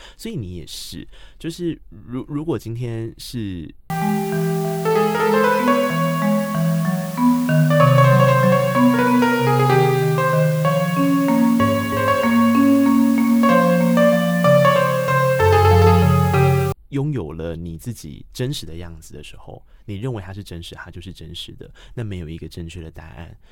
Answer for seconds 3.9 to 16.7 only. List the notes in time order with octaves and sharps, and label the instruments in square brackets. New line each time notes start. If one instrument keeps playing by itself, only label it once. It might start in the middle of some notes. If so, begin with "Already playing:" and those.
Already playing: [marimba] E3 [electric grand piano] G4
[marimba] G#3
E3
E3
[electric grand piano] A4
[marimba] G#3 [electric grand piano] G#4
[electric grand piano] A#4
A4
[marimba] G#3
[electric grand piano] C5
B4
[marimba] B3
[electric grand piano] C#5
[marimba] E3
G#3
E3
F#3
B3
D#3
[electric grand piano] D5
[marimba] C3 [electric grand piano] C#5
[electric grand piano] C#5
C5
[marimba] F#3
[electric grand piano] C#5
C5
[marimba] F#3
[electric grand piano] C#5
[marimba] B3 [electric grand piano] C#5
[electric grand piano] A#4
B4
[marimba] B3
[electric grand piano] A#4
[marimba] C3
[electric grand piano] G#4
G#4
[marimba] D#3 [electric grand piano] G4
[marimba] D#3
[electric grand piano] C5
[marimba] D#3
[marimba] F3 [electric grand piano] C#5
[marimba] C#4
A#3
[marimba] G#2 [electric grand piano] C#5
[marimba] G#2 [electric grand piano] C5
[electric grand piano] C#5
[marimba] A#3
C#4
A#3
A#3
[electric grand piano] C#5
[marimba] F3 [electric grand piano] C5
[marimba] A#3
[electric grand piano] D5
[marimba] F3
[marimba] C#3 [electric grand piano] D5
[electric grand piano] C#5
[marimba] C#3 [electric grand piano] C5
[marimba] C#3 [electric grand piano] C5
[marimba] F#2 [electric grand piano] A4
[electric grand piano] G#4
A4
[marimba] F3
[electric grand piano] A4
G#4
[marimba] C#3
[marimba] C#3 [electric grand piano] G4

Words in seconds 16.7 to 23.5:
拥有了你自己真实的样子的时候，你认为它是真实，它就是真实的。那没有一个正确的答案，